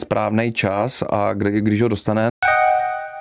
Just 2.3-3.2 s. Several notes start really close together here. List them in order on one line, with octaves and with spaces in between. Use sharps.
F#5 G5 D#5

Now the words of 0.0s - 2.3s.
správný čas a kdy, když ho dostane,